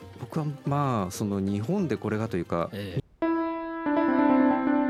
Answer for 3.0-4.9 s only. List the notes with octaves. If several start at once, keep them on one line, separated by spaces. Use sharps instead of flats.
E4
D4
E4
C4
D4
C4
D4
C4
D4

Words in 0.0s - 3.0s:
僕はまあその日本でこれがというか、ええ。